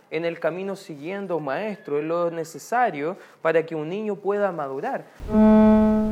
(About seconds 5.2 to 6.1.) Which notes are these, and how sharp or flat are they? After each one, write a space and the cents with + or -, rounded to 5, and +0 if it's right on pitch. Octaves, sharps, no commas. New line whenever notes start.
A3 -35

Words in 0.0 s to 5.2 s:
en el camino siguiendo maestro, es lo necesario para que un niño pueda madurar.